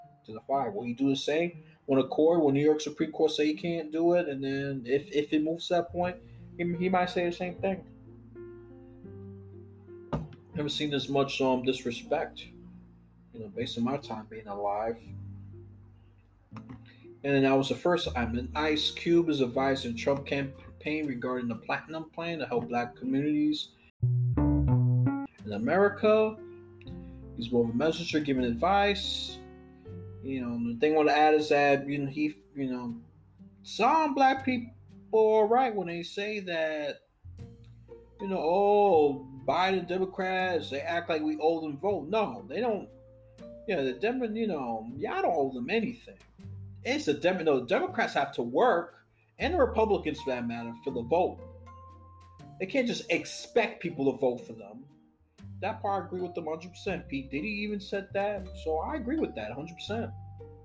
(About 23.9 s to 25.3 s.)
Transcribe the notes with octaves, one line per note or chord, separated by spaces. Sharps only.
B2
C#2 D4
B2
C#4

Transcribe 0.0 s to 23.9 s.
to defy. Will he do the same when a court, when New York Supreme Court say he can't do it, and then if if it moves to that point, he, he might say the same thing. Never seen this much um disrespect, you know, based on my time being alive. And that was the first time. Ice Cube is advising Trump campaign regarding the Platinum Plan to help Black communities